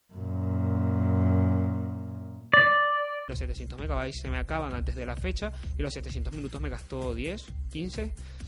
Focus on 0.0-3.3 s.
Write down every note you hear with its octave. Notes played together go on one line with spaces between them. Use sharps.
F#2 A#2
D5